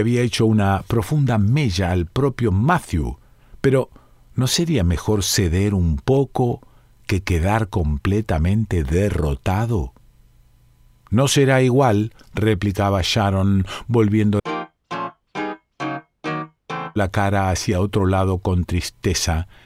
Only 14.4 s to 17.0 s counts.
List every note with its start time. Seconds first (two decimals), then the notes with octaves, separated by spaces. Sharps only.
14.45 F3 A#3 D#4 G4
14.91 A#2 F3 A3 C#4
15.35 G3 B3 D#4 G#4
15.80 C#3 F#3 A#3 D#4
16.24 D#3 F#3 A#3 D#4
16.70 E2 C#3 A3 C4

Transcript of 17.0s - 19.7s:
la cara hacia otro lado con tristeza.